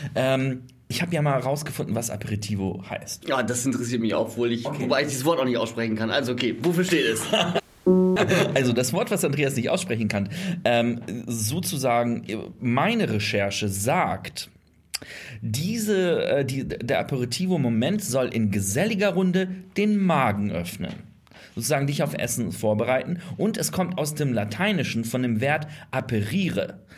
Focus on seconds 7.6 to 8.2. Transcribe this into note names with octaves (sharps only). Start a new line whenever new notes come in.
F#3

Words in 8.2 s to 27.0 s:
also das Wort, was Andreas nicht aussprechen kann, ähm, sozusagen meine Recherche sagt, diese, äh, die, der Aperitivo-Moment soll in geselliger Runde den Magen öffnen sozusagen dich auf Essen vorbereiten. Und es kommt aus dem Lateinischen von dem Wert aperire,